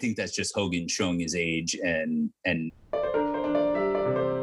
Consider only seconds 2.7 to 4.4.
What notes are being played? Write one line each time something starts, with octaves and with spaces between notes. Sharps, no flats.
D5
C5
D4 A#4
C5
D4
D5
G3 E5
D5
C3
C5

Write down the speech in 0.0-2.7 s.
think that's just Hogan showing his age and and